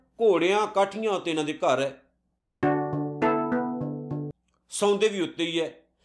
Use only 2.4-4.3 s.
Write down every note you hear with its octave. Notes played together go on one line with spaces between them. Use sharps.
D3 D4 F#4
D3
B3 E4 A4
B3
D3
D3